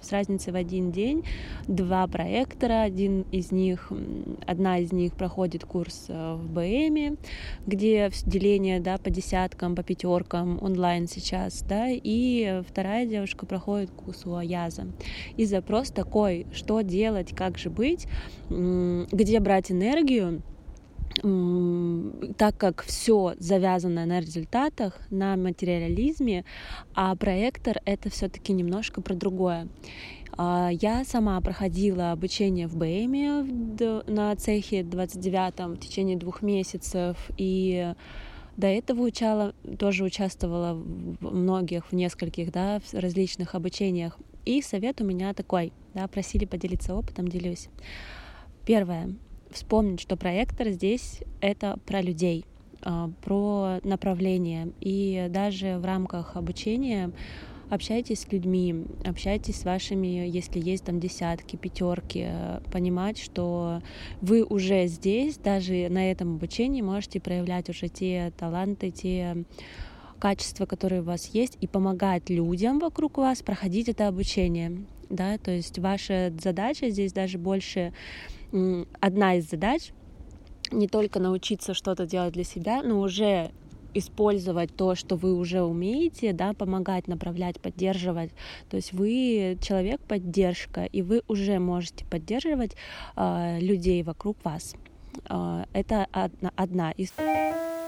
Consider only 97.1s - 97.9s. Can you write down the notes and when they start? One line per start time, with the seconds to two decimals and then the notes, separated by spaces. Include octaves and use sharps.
97.18 D#4
97.26 G5
97.35 D#4
97.50 E4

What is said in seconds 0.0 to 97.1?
с разницей в один день, два проектора, один из них, одна из них проходит курс э, в БМе, где деление да, по десяткам, по пятеркам онлайн сейчас, да, и вторая девушка проходит курс у Аяза. И запрос такой, что делать, как же быть, где брать энергию, так как все завязано на результатах, на материализме, а проектор это все-таки немножко про другое. А, я сама проходила обучение в БМе на цехе 29 в течение двух месяцев, и до этого учала, тоже участвовала в многих, в нескольких, да, в различных обучениях. И совет у меня такой, да, просили поделиться опытом, делюсь. Первое вспомнить, что проектор здесь это про людей, а, про направление. И даже в рамках обучения общайтесь с людьми, общайтесь с вашими, если есть там десятки, пятерки, понимать, что вы уже здесь, даже на этом обучении можете проявлять уже те таланты, те качества, которые у вас есть, и помогать людям вокруг вас проходить это обучение. Да, то есть ваша задача здесь даже больше одна из задач не только научиться что-то делать для себя, но уже использовать то, что вы уже умеете, да, помогать, направлять, поддерживать. То есть вы человек поддержка, и вы уже можете поддерживать э, людей вокруг вас. А, это одна из